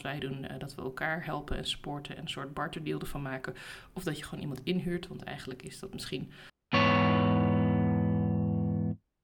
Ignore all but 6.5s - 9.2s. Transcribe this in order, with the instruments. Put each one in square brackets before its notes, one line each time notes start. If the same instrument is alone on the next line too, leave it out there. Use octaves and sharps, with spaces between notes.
[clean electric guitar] E2 G#2 B3 C#5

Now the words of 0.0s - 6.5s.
wij doen, uh, dat we elkaar helpen en supporten en een soort barterdeal ervan maken, of dat je gewoon iemand inhuurt, want eigenlijk is dat misschien